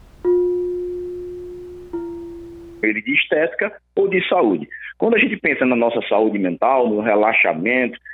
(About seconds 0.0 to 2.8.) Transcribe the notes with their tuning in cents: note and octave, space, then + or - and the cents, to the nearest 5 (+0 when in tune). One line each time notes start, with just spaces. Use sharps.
F4 +35
F4 -45